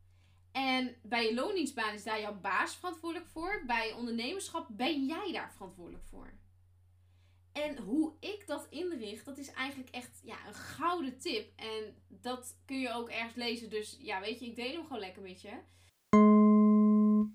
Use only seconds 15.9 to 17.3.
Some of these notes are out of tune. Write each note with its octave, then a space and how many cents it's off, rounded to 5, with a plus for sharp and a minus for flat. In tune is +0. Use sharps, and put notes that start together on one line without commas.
G#3 +35 C6 +0